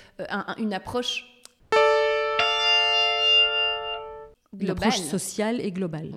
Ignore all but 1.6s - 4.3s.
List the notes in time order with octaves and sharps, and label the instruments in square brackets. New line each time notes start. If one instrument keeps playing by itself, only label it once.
[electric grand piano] A4 D5
[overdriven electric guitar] F5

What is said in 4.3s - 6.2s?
globale. sociale et globale.